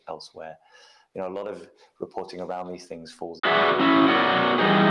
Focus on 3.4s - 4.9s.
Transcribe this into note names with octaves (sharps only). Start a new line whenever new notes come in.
F#4 G#4 B4 D5 E5 F#5
C#4 E4
B3 F#4 A#4 C#5 D5 F#5
E3 G3 D#4 G#4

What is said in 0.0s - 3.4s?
elsewhere. You know, a lot of reporting around these things falls